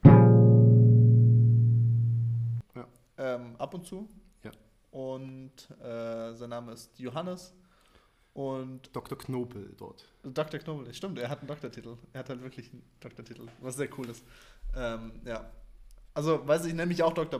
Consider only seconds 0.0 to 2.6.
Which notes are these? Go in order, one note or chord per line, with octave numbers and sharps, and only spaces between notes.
A#2 C#3 F3 G3